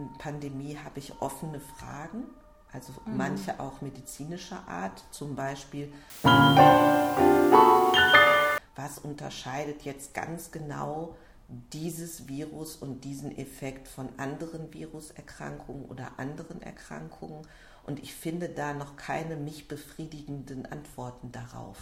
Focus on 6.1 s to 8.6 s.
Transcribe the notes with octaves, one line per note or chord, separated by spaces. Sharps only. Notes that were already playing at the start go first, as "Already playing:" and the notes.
G1 A#2 C#4 B5 F6 G7
D4 C5 D5 F#5 G5
C4 D4 F4 G4
F#4 G#4 A4 B5 C#6
F#6 A6 F7 G7
D5 D6 D#6 A6 C7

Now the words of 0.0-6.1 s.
Pandemie, habe ich offene Fragen, also mhm. manche auch medizinischer Art, zum Beispiel,